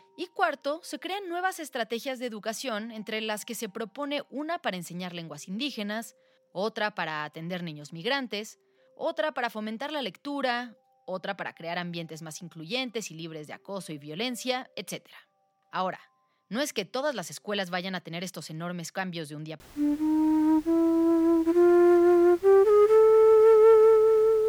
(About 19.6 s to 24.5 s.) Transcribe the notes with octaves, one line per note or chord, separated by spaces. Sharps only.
D4
D#4
E4
E4
F4
G4
A4
G#4
A4